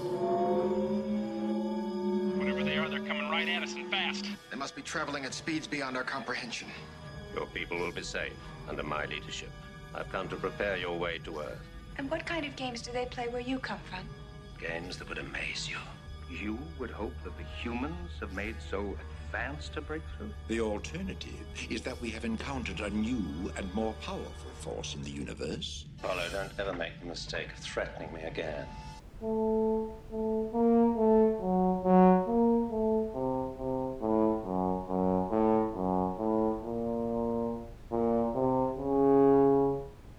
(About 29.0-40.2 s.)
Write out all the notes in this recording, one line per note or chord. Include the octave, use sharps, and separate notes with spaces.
A3
A3
A#3
A3
F#3
F#3
A#3
A3
C3
C3
A2
F#2
F#2
A2
F#2
A2
A#2
A#2
C3
C#3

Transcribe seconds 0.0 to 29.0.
Right at us and fast. They must be traveling at speeds beyond our comprehension. Your people will be safe under my leadership. I've come to prepare your way to Earth. And what kind of games do they play where you come from? Games that would amaze you. You would hope that the humans have made so advanced a breakthrough? The alternative is that we have encountered a new and more powerful force in the universe. Apollo, don't ever make the mistake of threatening me again,